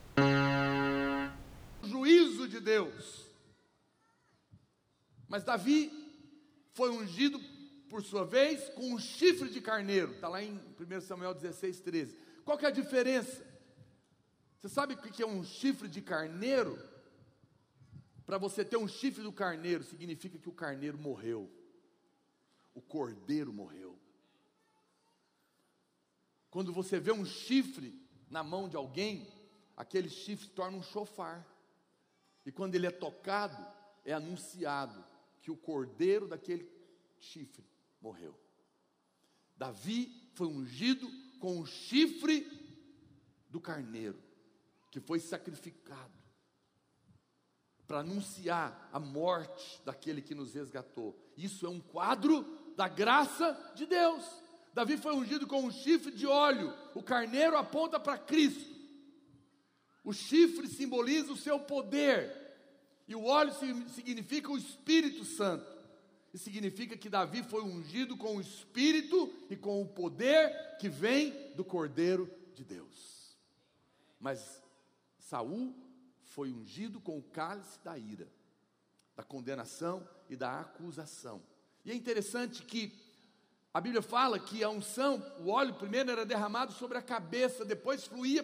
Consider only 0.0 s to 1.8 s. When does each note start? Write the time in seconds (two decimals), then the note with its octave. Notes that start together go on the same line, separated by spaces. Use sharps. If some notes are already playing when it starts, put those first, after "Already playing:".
0.17 C#3 C#4